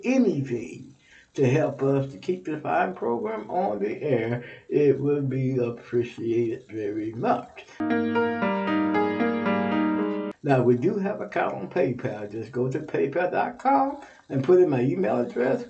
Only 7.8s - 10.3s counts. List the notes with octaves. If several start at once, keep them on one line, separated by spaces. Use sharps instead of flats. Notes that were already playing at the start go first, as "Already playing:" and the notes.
Already playing: A#3 D#4
A#3
A#4
G3
D#4
G#4
A#3
G3
D#4
G#3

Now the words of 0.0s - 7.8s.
anything, to help us to keep the fine program on the air, it would be appreciated very much.